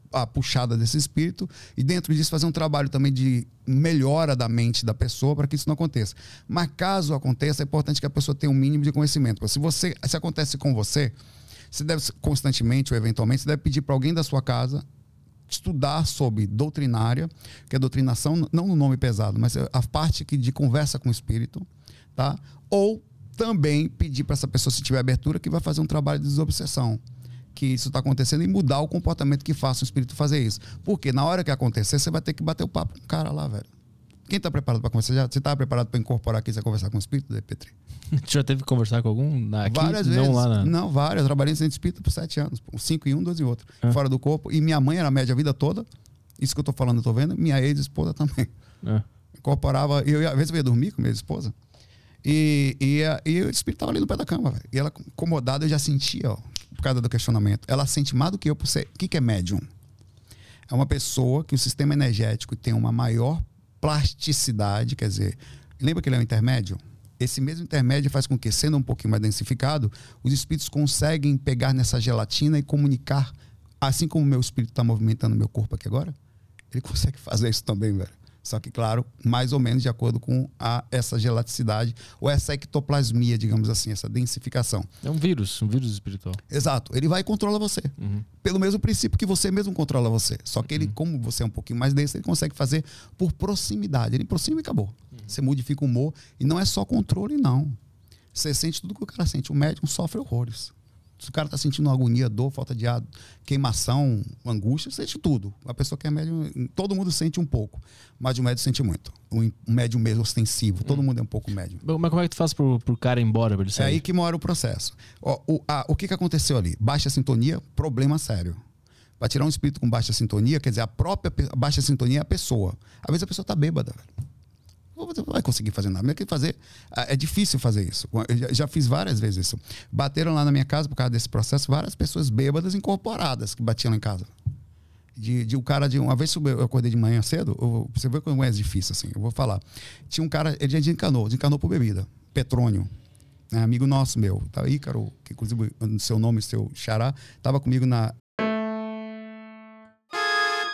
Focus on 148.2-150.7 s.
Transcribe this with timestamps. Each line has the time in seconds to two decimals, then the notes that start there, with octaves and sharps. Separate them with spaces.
148.39 A3
150.13 F4 G#4 A4 D#6 G#6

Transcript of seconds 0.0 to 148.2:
a puxada desse espírito e dentro disso fazer um trabalho também de melhora da mente da pessoa para que isso não aconteça. Mas caso aconteça, é importante que a pessoa tenha um mínimo de conhecimento. Se você, se acontece com você, você deve constantemente ou eventualmente, você deve pedir para alguém da sua casa estudar sobre doutrinária, que é doutrinação, não no nome pesado, mas a parte que de conversa com o espírito, tá? Ou também pedir para essa pessoa, se tiver abertura, que vai fazer um trabalho de desobsessão que isso está acontecendo e mudar o comportamento que faça o espírito fazer isso. Porque na hora que acontecer, você vai ter que bater o papo com o cara lá, velho. Quem está preparado para conversar? Você está preparado para incorporar aqui e conversar com o espírito, Petri? já teve que conversar com algum aqui? Várias não vezes. Lá na... Não, várias. Eu trabalhei em centro espírita por sete anos. Cinco em um, dois em outro. Ah. Fora do corpo. E minha mãe era média a vida toda. Isso que eu estou falando, eu estou vendo. Minha ex-esposa também. Ah. Incorporava. Eu, às vezes eu ia dormir com minha esposa. E, e, e, o espírito estava ali no pé da cama, velho. E ela, incomodada, eu já sentia, ó, por causa do questionamento. Ela sente mais do que eu por ser. O que, que é médium? É uma pessoa que o sistema energético tem uma maior plasticidade, quer dizer, lembra que ele é um intermédio? Esse mesmo intermédio faz com que, sendo um pouquinho mais densificado, os espíritos conseguem pegar nessa gelatina e comunicar, assim como o meu espírito está movimentando meu corpo aqui agora, ele consegue fazer isso também, velho. Só que, claro, mais ou menos de acordo com a, essa gelaticidade ou essa ectoplasmia, digamos assim, essa densificação. É um vírus, um vírus espiritual. Exato. Ele vai e controla você. Uhum. Pelo mesmo princípio que você mesmo controla você. Só que ele, uhum. como você é um pouquinho mais denso, ele consegue fazer por proximidade. Ele aproxima e acabou. Você modifica o humor. E não é só controle, não. Você sente tudo que o cara sente. O médium sofre horrores. Se o cara está sentindo agonia, dor, falta de ar, queimação, angústia, sente tudo. A pessoa que é médium, todo mundo sente um pouco, mas o médium sente muito. O médium mesmo ostensivo, todo hum. mundo é um pouco médium. Mas como é que tu faz pro, pro cara ir embora? Pra ele sair? É aí que mora o processo. Ó, o, a, o que, que aconteceu ali? Baixa sintonia, problema sério. Para tirar um espírito com baixa sintonia, quer dizer, a própria baixa sintonia é a pessoa. Às vezes a pessoa está bêbada, velho você vai conseguir fazer nada. Mas fazer, é difícil fazer isso. Eu já, fiz várias vezes isso. Bateram lá na minha casa por causa desse processo várias pessoas bêbadas incorporadas que batiam lá em casa. De, de um cara de uma vez eu acordei de manhã cedo, eu, você vê como é difícil assim. Eu vou falar. Tinha um cara, ele já desencanou, desencanou por bebida, petrônio. Né, amigo nosso meu, tá Ícaro, que inclusive seu nome, seu xará, tava comigo na.